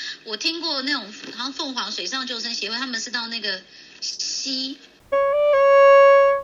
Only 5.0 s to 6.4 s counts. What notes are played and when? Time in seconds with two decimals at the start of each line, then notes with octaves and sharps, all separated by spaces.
5.13 C#5
5.33 D5
5.53 C#5